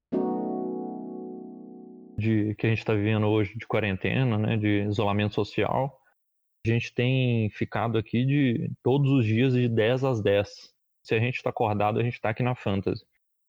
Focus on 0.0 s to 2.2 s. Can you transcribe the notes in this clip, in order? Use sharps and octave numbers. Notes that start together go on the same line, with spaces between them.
F#3 A3 B3 C#4 D#4 F#4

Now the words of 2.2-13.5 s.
de, que a gente está vivendo hoje de quarentena, né? De isolamento social, a gente tem ficado aqui de todos os dias de 10 às 10 se a gente está acordado, a gente está aqui na Fantasy.